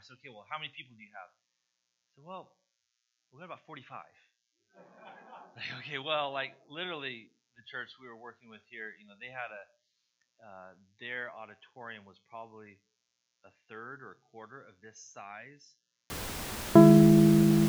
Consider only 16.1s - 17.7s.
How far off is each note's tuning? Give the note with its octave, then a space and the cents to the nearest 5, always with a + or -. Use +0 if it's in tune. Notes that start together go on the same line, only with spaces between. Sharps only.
D#3 +5 G#3 +5 E4 +25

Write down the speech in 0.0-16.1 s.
said, okay, well, how many people do you have? I said, well, we got about 45. like, okay, well, like literally church we were working with here, you know, they had a uh, their auditorium was probably a third or a quarter of this size.